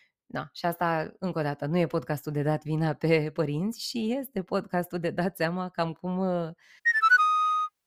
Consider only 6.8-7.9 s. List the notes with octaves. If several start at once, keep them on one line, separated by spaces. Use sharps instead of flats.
A#6
A6
E6
F#6
D#6